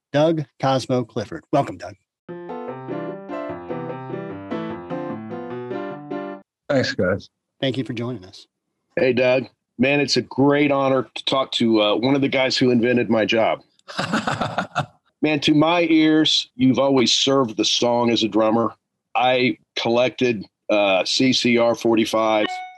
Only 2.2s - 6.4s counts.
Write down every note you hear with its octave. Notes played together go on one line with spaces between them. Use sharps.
F3
B3 F4 A4
C3
E3 G3 D4 F4
G3
D4 F4 C5 E5
F2
C3 E3 B3
C3
E3 G3
G2
E3 A3 E4 B4
F2
D3 F3 C4
A2
F3 B3 F4
B2
G3 D4 F4
D3
G3 D4 F4